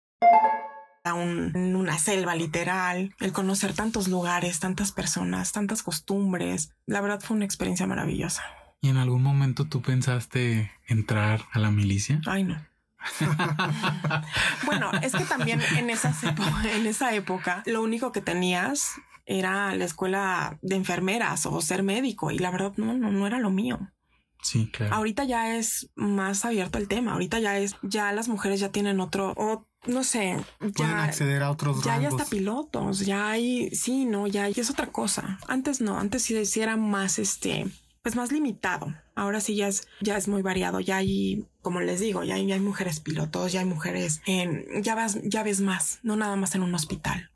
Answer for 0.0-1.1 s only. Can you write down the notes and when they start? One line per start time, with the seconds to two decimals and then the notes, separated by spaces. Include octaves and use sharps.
0.22 F5
0.33 A5
0.44 C#5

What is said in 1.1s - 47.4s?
a un, en una selva literal, el conocer tantos lugares, tantas personas, tantas costumbres. La verdad fue una experiencia maravillosa. ¿Y en algún momento tú pensaste entrar a la milicia? Ay, no. bueno, es que también en esas en esa época lo único que tenías era la escuela de enfermeras o ser médico y la verdad no, no, no era lo mío. Sí, claro. Ahorita ya es más abierto el tema. Ahorita ya es, ya las mujeres ya tienen otro, o no sé, Pueden ya, acceder a otros ya hay rangos. hasta pilotos, ya hay, sí, no, ya hay- es otra cosa. Antes no, antes sí, sí era más este, pues más limitado. Ahora sí ya es, ya es muy variado. Ya hay, como les digo, ya hay, ya hay mujeres pilotos, ya hay mujeres en, ya ves, ya ves más, no nada más en un hospital